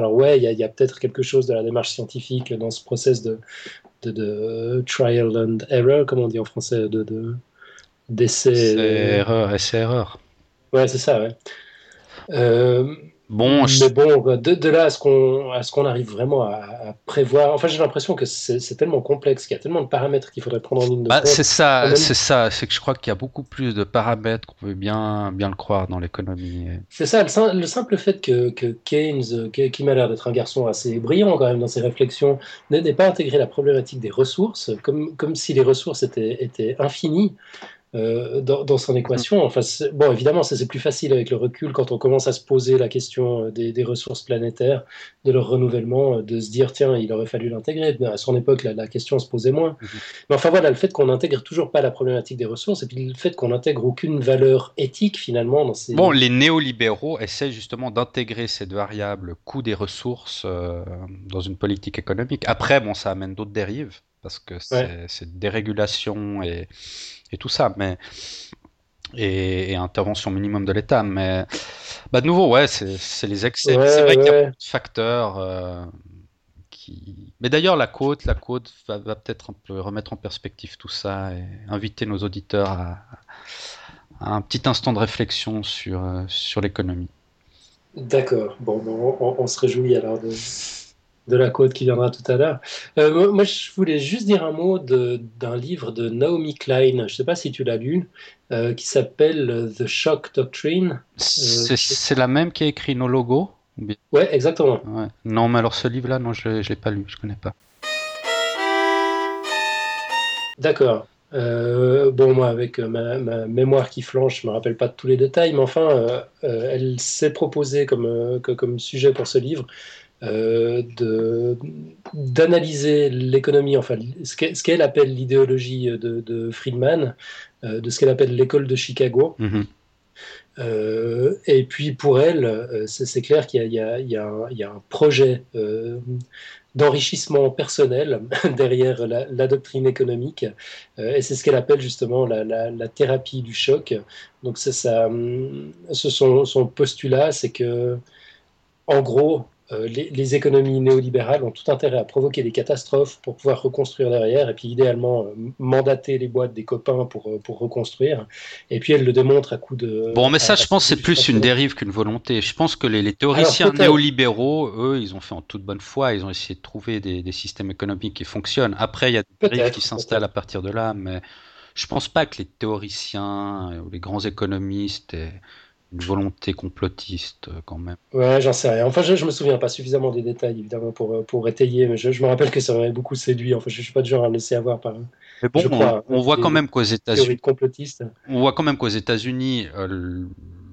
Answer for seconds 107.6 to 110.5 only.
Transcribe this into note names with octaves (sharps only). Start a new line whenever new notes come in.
D#5
A#4 E5
E4 G4
D#5 A5
A#5